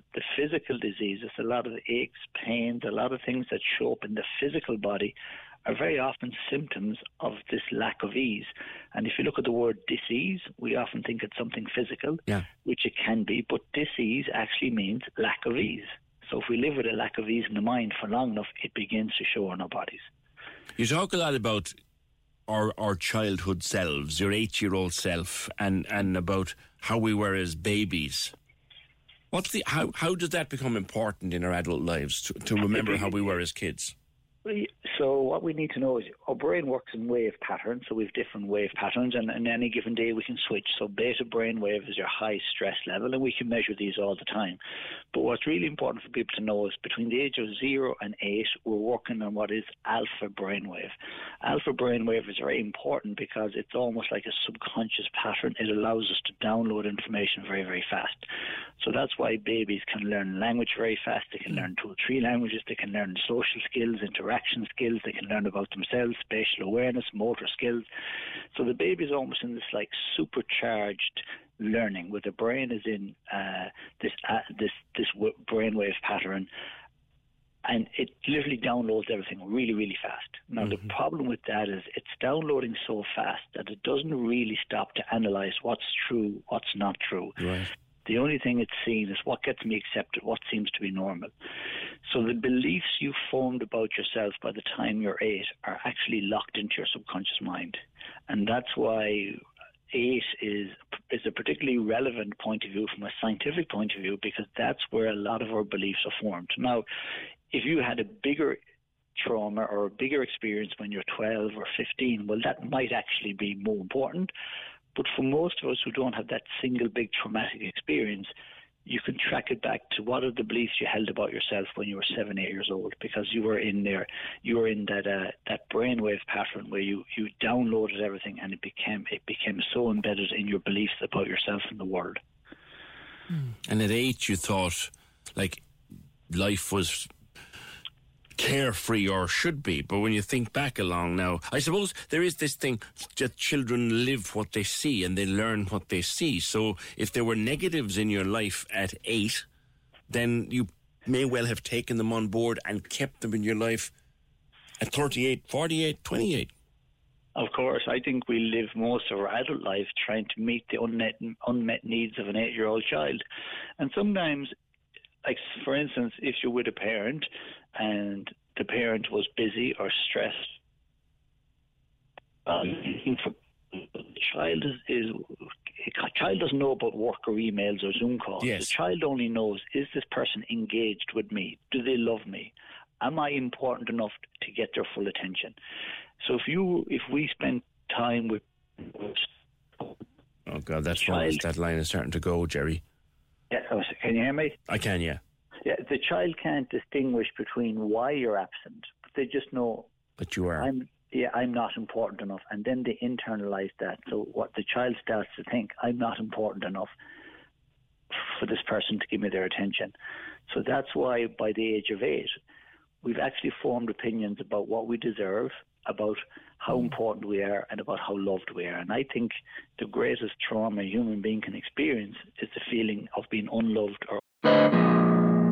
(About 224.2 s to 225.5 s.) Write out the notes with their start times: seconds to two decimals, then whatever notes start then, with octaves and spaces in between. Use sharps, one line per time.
224.44 A2 D3 B4 C5 D#5
224.72 A#2 F3 G#3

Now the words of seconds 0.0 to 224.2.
the physical diseases, a lot of the aches, pains, a lot of things that show up in the physical body are very often symptoms of this lack of ease. And if you look at the word disease, we often think it's something physical, Yeah. which it can be, but disease actually means lack of ease. So if we live with a lack of ease in the mind for long enough, it begins to show on our bodies. You talk a lot about our our childhood selves, your eight year old self, and and about how we were as babies. What's the how? How does that become important in our adult lives to, to remember how we were as kids? So what we need to know is our brain works in wave patterns. So we have different wave patterns, and, and any given day we can switch. So beta brain wave is your high stress level, and we can measure these all the time. But what's really important for people to know is between the age of zero and eight, we're working on what is alpha brainwave. Alpha brain brainwave is very important because it's almost like a subconscious pattern. It allows us to download information very, very fast. So that's why babies can learn language very fast. They can learn two or three languages. They can learn social skills, interaction skills. They can learn about themselves, spatial awareness, motor skills. So the baby is almost in this like supercharged learning, where the brain is in uh, this uh, this this brainwave pattern, and it literally downloads everything really, really fast. Now, mm-hmm. the problem with that is it's downloading so fast that it doesn't really stop to analyze what's true, what's not true. Right. The only thing it's seeing is what gets me accepted, what seems to be normal. So the beliefs you formed about yourself by the time you're eight are actually locked into your subconscious mind. And that's why eight is is a particularly relevant point of view from a scientific point of view because that's where a lot of our beliefs are formed. Now, if you had a bigger trauma or a bigger experience when you're 12 or 15, well, that might actually be more important. But for most of us who don't have that single big traumatic experience, you can track it back to what are the beliefs you held about yourself when you were seven, eight years old, because you were in there, you were in that uh, that brainwave pattern where you you downloaded everything and it became it became so embedded in your beliefs about yourself and the world. And at eight, you thought like life was carefree or should be. But when you think back along now, I suppose there is this thing that children live what they see and they learn what they see. So if there were negatives in your life at eight, then you may well have taken them on board and kept them in your life at 38, 48, 28. Of course, I think we live most of our adult life trying to meet the unmet unmet needs of an eight-year-old child, and sometimes like for instance, if you're with a parent and the parent was busy or stressed, um, the child is, is a child doesn't know about work or emails or Zoom calls. Yes. The child only knows is this person engaged with me? Do they love me? Am I important enough to get their full attention? So if you if we spend time with Oh God, that's wrong. That line is starting to go, Gerry. Yeah, oh, can you hear me? I can, yeah. Yeah, the child can't distinguish between why you're absent, but they just know that you are. I'm, yeah, I'm not important enough, and then they internalize that. So what the child starts to think, I'm not important enough for this person to give me their attention. So that's why by the age of eight, we've actually formed opinions about what we deserve, about how important we are and about how loved we are. And I think the greatest trauma a human being can experience is the feeling of being unloved or